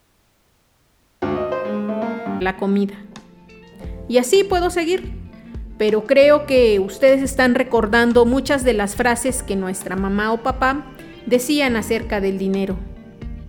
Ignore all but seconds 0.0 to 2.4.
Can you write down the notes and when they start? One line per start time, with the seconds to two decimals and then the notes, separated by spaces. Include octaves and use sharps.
1.22 D2
1.35 D#5
1.52 C5
1.65 G#3
1.89 A3
2.02 A#3
2.26 G2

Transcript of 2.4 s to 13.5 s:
la comida. Y así puedo seguir, pero creo que ustedes están recordando muchas de las frases que nuestra mamá o papá decían acerca del dinero.